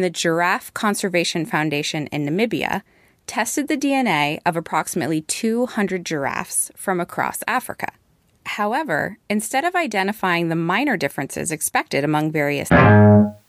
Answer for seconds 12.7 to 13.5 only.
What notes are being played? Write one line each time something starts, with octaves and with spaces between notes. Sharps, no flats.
E2
C3
G#2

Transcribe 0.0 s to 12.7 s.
the Giraffe Conservation Foundation in Namibia tested the DNA of approximately 200 giraffes from across Africa. However, instead of identifying the minor differences expected among various